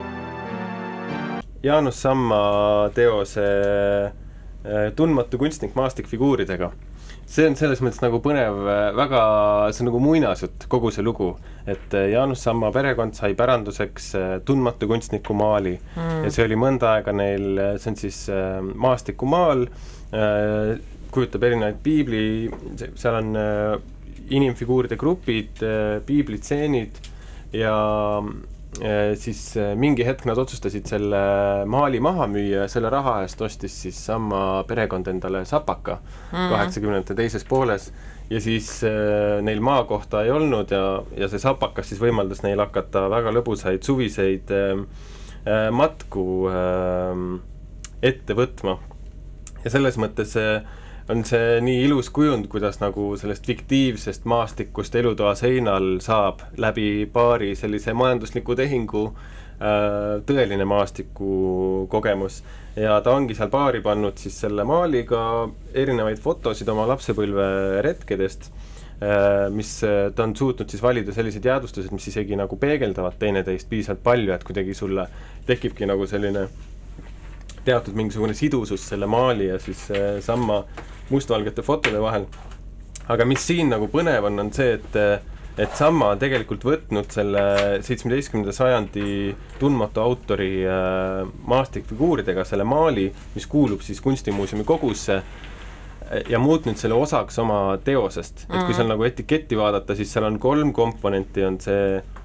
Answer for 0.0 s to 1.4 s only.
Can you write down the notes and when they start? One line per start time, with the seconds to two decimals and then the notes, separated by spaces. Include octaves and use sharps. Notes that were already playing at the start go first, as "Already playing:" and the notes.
Already playing: E2 B2 G3 A5
0.44 A2 F#3 A#3
1.07 D#2 D3 F#3 A#3 G5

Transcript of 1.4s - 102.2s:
Jaanus Samma teose äh, Tundmatu kunstnik maastikfiguuridega. see on selles mõttes nagu põnev, äh, väga, see on nagu muinasjutt, kogu see lugu. et äh, Jaanus Samma perekond sai päranduseks tundmatu kunstniku maali mm. ja see oli mõnda aega neil, see on siis maastikumaal, kujutab erinevaid piibli, seal on inimfiguuride grupid, piiblitseenid ja siis äh, mingi hetk nad otsustasid selle maali maha müüa ja selle raha eest ostis siis sama perekond endale sapaka mhm. kaheksakümnendate mm. teises pooles. ja siis äh, neil maakohta ei olnud ja, ja see sapakas siis võimaldas neil hakata väga lõbusaid suviseid äh, äh, matku äh, ette võtma. ja selles mõttes äh, on see nii ilus kujund, kuidas nagu sellest fiktiivsest maastikust elutoa seinal saab läbi paari sellise majandusliku tehingu äh, tõeline maastikukogemus. ja ta ongi seal paari pannud siis selle maaliga erinevaid fotosid oma lapsepõlve retkedest äh,, mis ta on suutnud siis valida sellised jäädvustused, mis isegi nagu peegeldavad teineteist piisavalt palju, et kuidagi sulle tekibki nagu selline teatud mingisugune sidusus selle maali ja siis äh, Samma mustvalgete fotode vahel. aga mis siin nagu põnev on, on see, et et Samma on tegelikult võtnud selle seitsmeteistkümnenda sajandi tundmatu autori äh, maastikfiguuridega selle maali, mis kuulub siis Kunstimuuseumi kogusse ja muutnud selle osaks oma teosest, et kui seal nagu etiketti vaadata, siis seal on kolm komponenti, on see